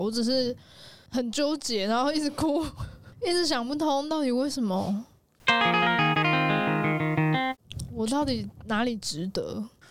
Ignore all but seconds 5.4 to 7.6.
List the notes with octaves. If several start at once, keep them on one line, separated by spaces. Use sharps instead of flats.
A#3 C5
G#4
F3
G#4
A#3 A#4
D#3 G#4
D#3 G#4
F4
C4
G#3
D#3
D#3
D#3
D#3
C4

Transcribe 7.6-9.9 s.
我到底哪里值得？